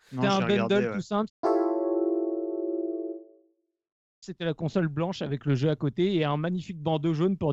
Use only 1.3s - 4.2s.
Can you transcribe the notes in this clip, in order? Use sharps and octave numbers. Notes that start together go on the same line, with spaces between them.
E4 F4 G4 A4 C#5 E5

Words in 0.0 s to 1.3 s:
C'était un bundle tout simple.